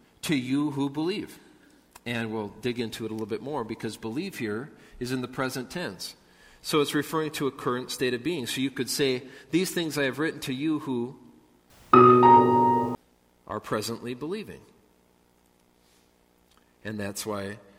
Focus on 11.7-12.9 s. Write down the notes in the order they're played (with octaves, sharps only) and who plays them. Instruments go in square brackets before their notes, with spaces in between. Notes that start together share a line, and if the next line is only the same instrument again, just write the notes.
[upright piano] B2 D#6
A#5